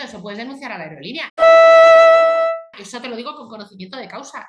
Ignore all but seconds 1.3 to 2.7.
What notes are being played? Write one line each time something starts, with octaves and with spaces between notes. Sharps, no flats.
E5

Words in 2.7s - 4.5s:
Eso te lo digo con conocimiento de causa.